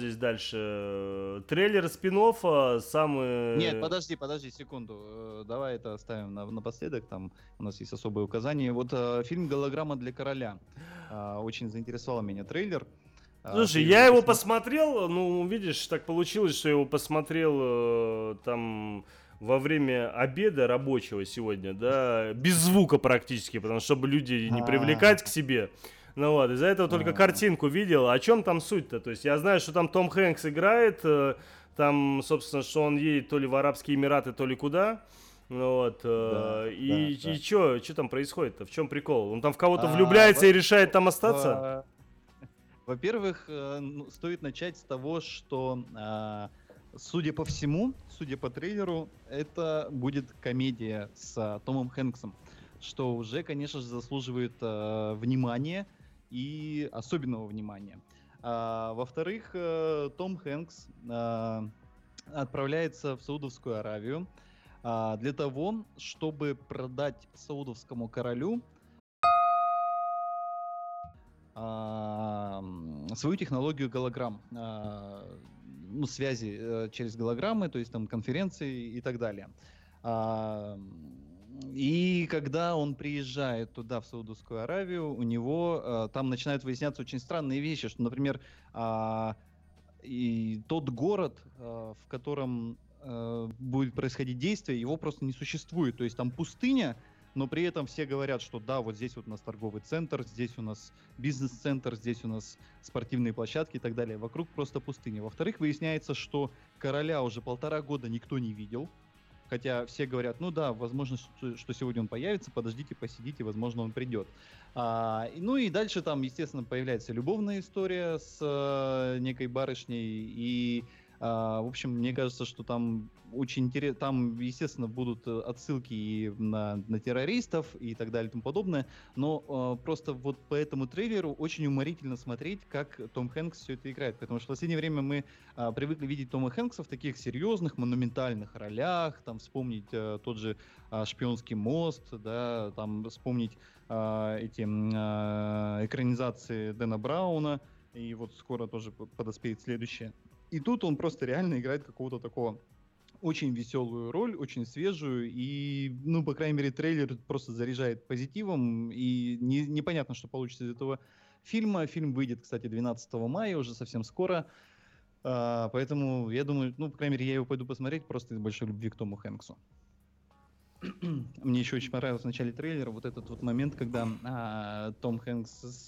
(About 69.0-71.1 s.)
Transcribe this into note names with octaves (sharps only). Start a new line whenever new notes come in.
F5 D#6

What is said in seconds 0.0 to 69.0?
здесь дальше? Трейлер спин самый... Нет, подожди, подожди секунду. Э, давай это оставим на, напоследок. Там у нас есть особые указания. Вот э, фильм «Голограмма для короля». Э, очень заинтересовал меня трейлер. А, Слушай, я его посмотрел, ну, видишь, так получилось, что я его посмотрел э, там во время обеда рабочего сегодня, да, без звука практически, потому что чтобы люди не привлекать к себе. Ну вот, из-за этого только картинку видел. О чем там суть-то? То есть я знаю, что там Том Хэнкс играет, э, там, собственно, что он едет то ли в Арабские Эмираты, то ли куда. Ну вот, э, да, и, да, и да. что там происходит-то? В чем прикол? Он там в кого-то а, влюбляется во- и решает там остаться? Во-первых, э, ну, стоит начать с того, что, а, судя по всему, судя по трейлеру, это будет комедия с Томом Хэнксом, что уже, конечно же, заслуживает внимания и особенного внимания. А, во-вторых, э, Том Хэнкс а, отправляется в Саудовскую Аравию а, для того, чтобы продать саудовскому королю